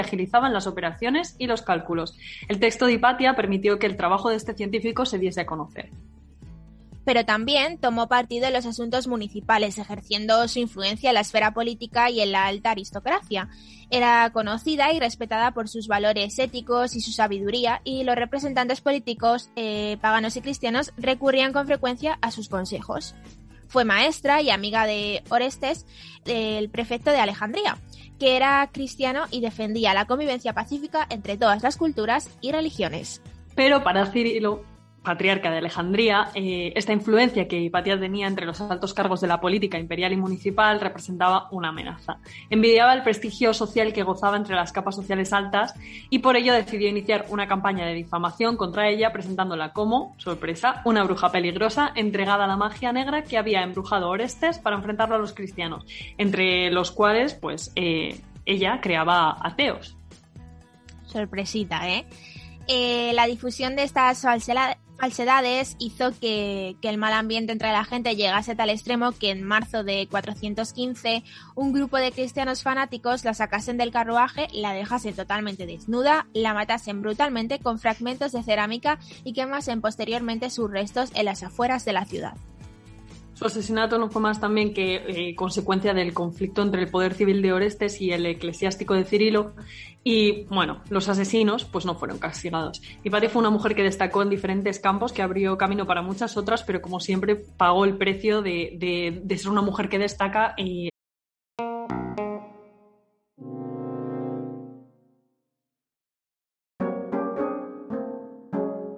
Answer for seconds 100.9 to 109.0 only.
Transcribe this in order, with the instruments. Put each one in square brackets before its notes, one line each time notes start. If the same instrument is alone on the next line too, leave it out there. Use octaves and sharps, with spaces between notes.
[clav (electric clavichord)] A#3
B1
G#3
[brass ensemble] B2 D3 A#3 C4
[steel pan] F#3 G3 A#3 C4 C#5
G3 A#3 C#4 G4
C4 D4 G#4 C#5
A3 A#3 C4
F#3 G#3 C#4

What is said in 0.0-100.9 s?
y agilizaban las operaciones y los cálculos. El texto de Hipatia permitió que el trabajo de este científico se diese a conocer pero también tomó partido en los asuntos municipales, ejerciendo su influencia en la esfera política y en la alta aristocracia. Era conocida y respetada por sus valores éticos y su sabiduría, y los representantes políticos, eh, paganos y cristianos, recurrían con frecuencia a sus consejos. Fue maestra y amiga de Orestes, el prefecto de Alejandría, que era cristiano y defendía la convivencia pacífica entre todas las culturas y religiones. Pero para Cirilo, patriarca de Alejandría, eh, esta influencia que Hipatia tenía entre los altos cargos de la política imperial y municipal representaba una amenaza. Envidiaba el prestigio social que gozaba entre las capas sociales altas y por ello decidió iniciar una campaña de difamación contra ella presentándola como, sorpresa, una bruja peligrosa entregada a la magia negra que había embrujado Orestes para enfrentarlo a los cristianos, entre los cuales, pues, eh, ella creaba ateos. Sorpresita, ¿eh? Eh, la difusión de estas falsedades hizo que, que, el mal ambiente entre la gente llegase a tal extremo que en marzo de 415 un grupo de cristianos fanáticos la sacasen del carruaje, la dejasen totalmente desnuda, la matasen brutalmente con fragmentos de cerámica y quemasen posteriormente sus restos en las afueras de la ciudad. Su asesinato no fue más también que eh, consecuencia del conflicto entre el poder civil de Orestes y el eclesiástico de Cirilo. Y bueno, los asesinos pues no fueron castigados. Hipatia fue una mujer que destacó en diferentes campos, que abrió camino para muchas otras, pero como siempre pagó el precio de, de, de ser una mujer que destaca y